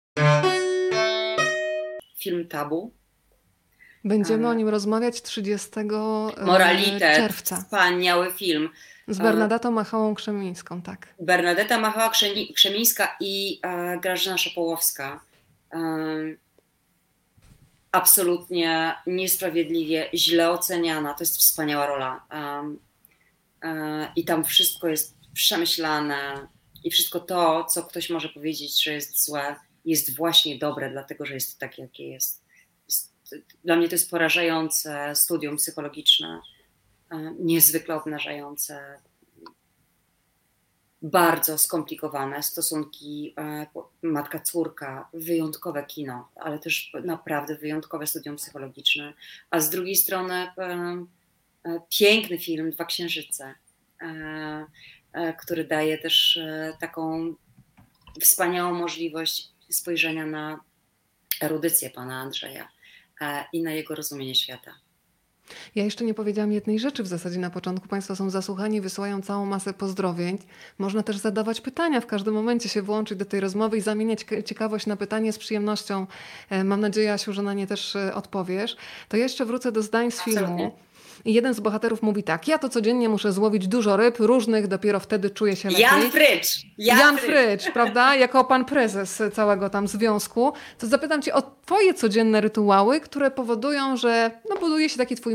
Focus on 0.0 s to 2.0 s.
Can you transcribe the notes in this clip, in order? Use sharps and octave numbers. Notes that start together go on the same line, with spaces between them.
D3
F#4
A3
D#5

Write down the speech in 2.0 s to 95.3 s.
film Tabu. Będziemy o nim rozmawiać 30 e, Moralitet, czerwca. Wspaniały film. Z Bernadetą Machałą Krzemińską, tak. Bernadeta Machała Krzemińska i e, Grażyna Szopołowska. E, absolutnie niesprawiedliwie, źle oceniana. To jest wspaniała rola. E, e, I tam wszystko jest przemyślane i wszystko to, co ktoś może powiedzieć, że jest złe, jest właśnie dobre, dlatego że jest takie, jakie jest. dla mnie to jest porażające studium psychologiczne E, niezwykle obnażające, bardzo skomplikowane stosunki e, matka-córka, wyjątkowe kino, ale też naprawdę wyjątkowe studium psychologiczne, a z drugiej strony e, piękny film Dwa Księżyce, który daje też taką wspaniałą możliwość spojrzenia na erudycję pana Andrzeja i na jego rozumienie świata. Ja jeszcze nie powiedziałam jednej rzeczy w zasadzie na początku. Państwo są zasłuchani, wysyłają całą masę pozdrowień. Można też zadawać pytania, w każdym momencie się włączyć do tej rozmowy i zamieniać ciekawość na pytanie z przyjemnością. E, mam nadzieję, Asiu, że na nie też e, odpowiesz. To jeszcze wracę do zdań z filmu. Absolutnie. I jeden z bohaterów mówi tak: Ja to codziennie muszę złowić dużo ryb, różnych, dopiero wtedy czuję się lepiej. Jan Frycz! Jan, Jan Frycz, prawda? Jako pan prezes całego tam związku. To zapytam cię o twoje codzienne rytuały, które powodują, że no, buduje się taki twój